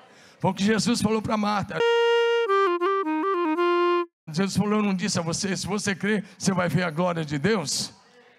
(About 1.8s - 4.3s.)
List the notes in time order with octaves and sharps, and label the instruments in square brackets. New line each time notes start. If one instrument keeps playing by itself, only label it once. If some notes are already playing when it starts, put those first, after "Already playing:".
Already playing: [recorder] A#4
G4
F4
F4
G4
D#4
G4
F4
D#4
F4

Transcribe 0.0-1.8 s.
Foi o que Jesus falou para Marta.